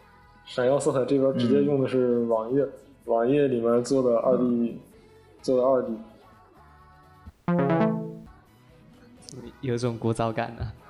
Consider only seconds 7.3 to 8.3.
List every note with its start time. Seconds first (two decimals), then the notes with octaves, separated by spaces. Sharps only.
7.48 F3
7.59 C#3
7.69 E3
7.80 A3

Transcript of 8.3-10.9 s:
有种古早感呢？